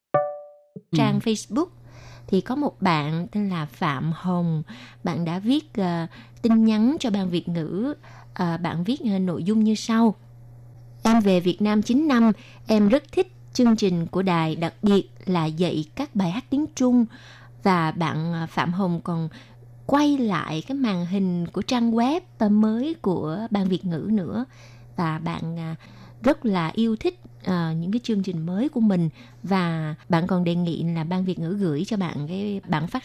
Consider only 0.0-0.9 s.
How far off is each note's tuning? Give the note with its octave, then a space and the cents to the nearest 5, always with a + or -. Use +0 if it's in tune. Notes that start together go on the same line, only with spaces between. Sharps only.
D5 +0 F#5 +0